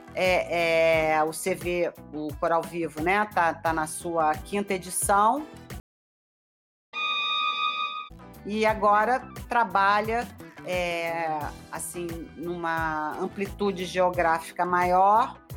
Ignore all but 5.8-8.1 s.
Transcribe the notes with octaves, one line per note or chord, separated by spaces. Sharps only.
D6 D#6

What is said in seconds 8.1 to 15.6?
e agora trabalha é, assim, numa amplitude geográfica maior,